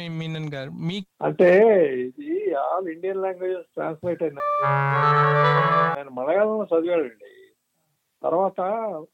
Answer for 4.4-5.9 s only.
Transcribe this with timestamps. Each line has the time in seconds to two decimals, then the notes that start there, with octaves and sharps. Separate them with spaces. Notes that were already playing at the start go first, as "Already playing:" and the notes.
Already playing: D5
4.61 C#3
4.92 D3 C#5
5.02 A4
5.13 A4
5.23 C#5
5.34 D5
5.43 B4
5.54 E3 C#5
5.70 D5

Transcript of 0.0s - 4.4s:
మీనన్ గారు మీ అంటే ఇది ఆల్ ఇండియన్ లాంగ్వేజెస్ ట్రాన్స్లేట్ అయింది.